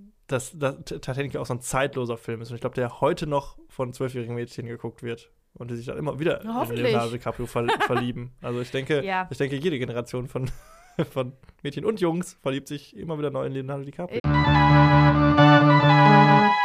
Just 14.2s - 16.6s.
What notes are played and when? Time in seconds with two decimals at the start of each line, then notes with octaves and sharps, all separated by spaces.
14.24 D2
14.34 B5
14.44 D2 A5
14.54 G#5 B5
14.69 D3
14.92 D2
15.15 D4
15.38 D3 F#5 A5
15.61 D3
15.70 B5
15.80 D3 A5
15.89 G#5 B5
16.06 G#3
16.28 G#3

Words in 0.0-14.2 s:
dass, dass Titanic ja auch so ein zeitloser Film ist. Und ich glaube, der heute noch von zwölfjährigen Mädchen geguckt wird und die sich dann immer wieder in Leonardo DiCaprio ver verlieben. Also ich denke, ja. ich denke, jede Generation von, von Mädchen und Jungs verliebt sich immer wieder neu in Leonardo DiCaprio.